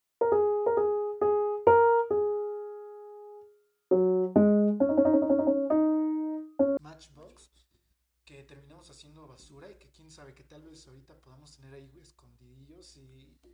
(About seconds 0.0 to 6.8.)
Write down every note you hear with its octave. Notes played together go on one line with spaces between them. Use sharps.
A#4
G#4
A#4
G#4
G#4
A#4
G#4
F#3
G#3
C#4
D#4
C#4
D#4
C#4
D#4
C#4
D#4
C#4
D#4
C#4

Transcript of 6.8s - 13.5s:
Matchbox. Matchbox. Que terminamos haciendo basura y que quién sabe que tal vez ahorita podamos tener ahí escondidillos y